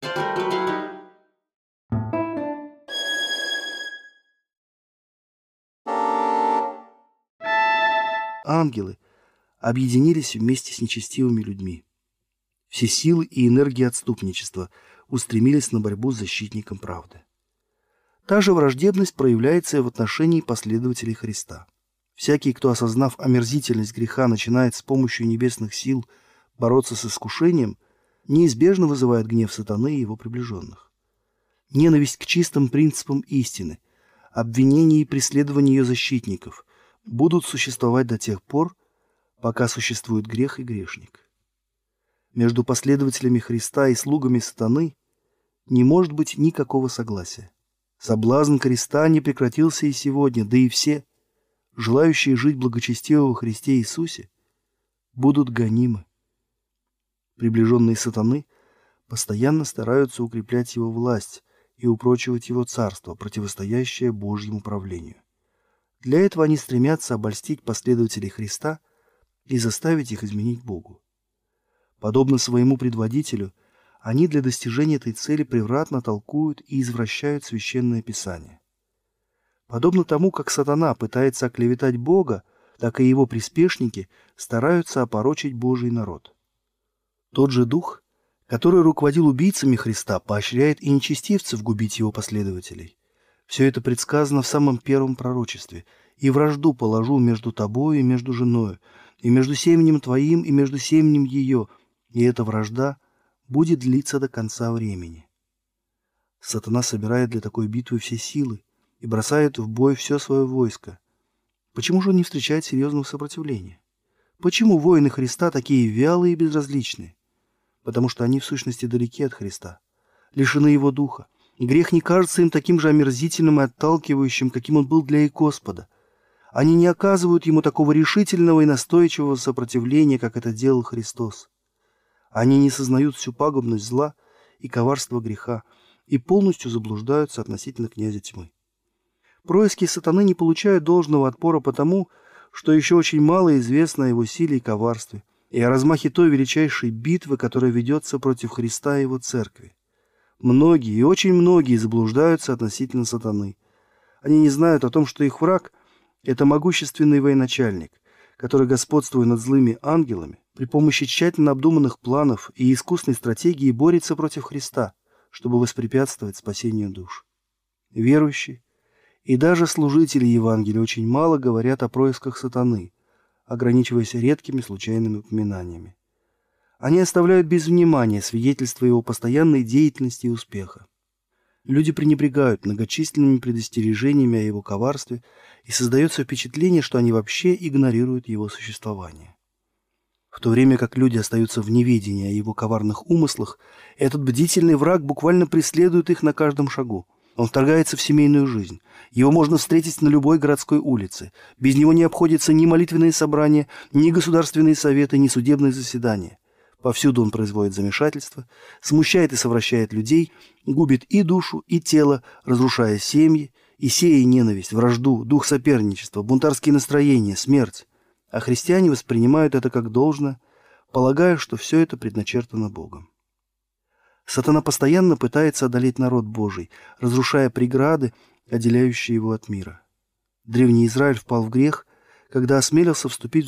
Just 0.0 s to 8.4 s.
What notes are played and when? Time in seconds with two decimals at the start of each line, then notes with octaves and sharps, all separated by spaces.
0.02 C5 D5 F5 A5
0.16 G3 A3 A#4
0.36 F#3 B4
0.50 F#3 E4 F5 F#5
0.67 G3 D#4 G4
1.92 A2
2.13 E4
2.37 D4
2.92 G#6
5.87 A#3 C#4 D4 G4 A4
7.43 E5 A5